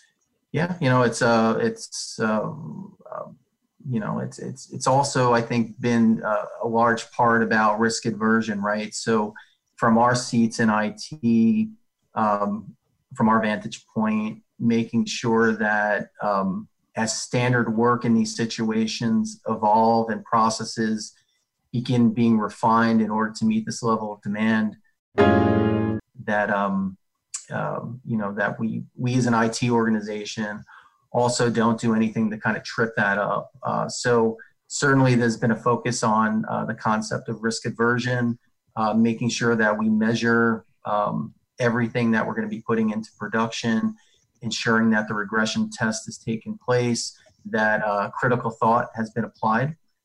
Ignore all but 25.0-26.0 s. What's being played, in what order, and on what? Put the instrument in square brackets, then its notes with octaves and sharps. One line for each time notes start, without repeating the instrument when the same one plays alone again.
[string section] F#2 G3 [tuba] A2 [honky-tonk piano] G#3 G#6 [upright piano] C#4 F4 D#5